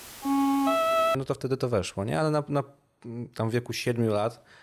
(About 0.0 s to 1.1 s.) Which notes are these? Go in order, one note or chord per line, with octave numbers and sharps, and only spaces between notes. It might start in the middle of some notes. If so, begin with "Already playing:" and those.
C#4
E5